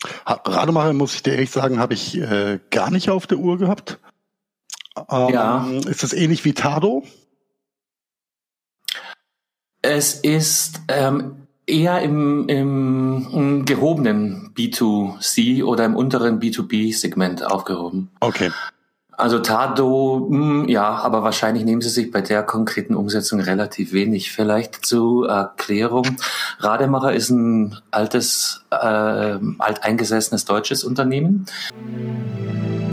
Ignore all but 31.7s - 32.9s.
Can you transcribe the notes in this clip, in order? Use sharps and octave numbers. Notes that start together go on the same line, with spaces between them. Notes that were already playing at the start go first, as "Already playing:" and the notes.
Already playing: B2 A3
A2 E3 G3 E5